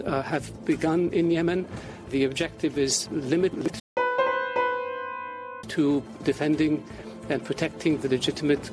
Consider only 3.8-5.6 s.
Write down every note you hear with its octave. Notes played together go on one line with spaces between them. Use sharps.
B4
C5
B4
B4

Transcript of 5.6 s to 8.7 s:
to defending and protecting the legitimate